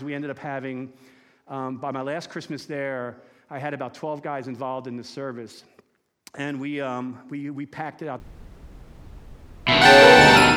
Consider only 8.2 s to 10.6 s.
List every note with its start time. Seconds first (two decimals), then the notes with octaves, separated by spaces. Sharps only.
9.68 G2 B2 D#3 E5
9.82 C#3 F#5 G5 A5
10.02 A#4 B4
10.18 D2 G2 D#4 A6
10.35 E6 F6 D#7